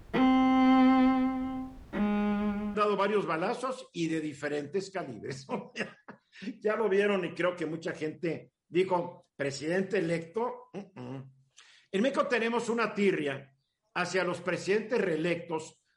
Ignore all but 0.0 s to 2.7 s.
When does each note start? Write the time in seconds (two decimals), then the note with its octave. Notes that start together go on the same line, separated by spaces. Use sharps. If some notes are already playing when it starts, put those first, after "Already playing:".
0.14 C4
1.92 G#3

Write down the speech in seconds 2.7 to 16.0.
dado varios balazos y de diferentes calibres. ya lo vieron y creo que mucha gente dijo, presidente electo. En México tenemos una tirria hacia los presidentes reelectos,